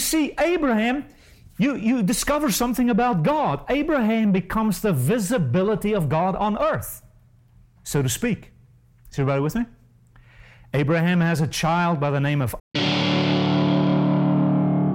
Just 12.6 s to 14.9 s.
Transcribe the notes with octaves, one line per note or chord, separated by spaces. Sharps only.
D3 F#3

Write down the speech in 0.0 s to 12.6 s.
see Abraham, you, you discover something about God. Abraham becomes the visibility of God on earth, so to speak. Is everybody with me? Abraham has a child by the name of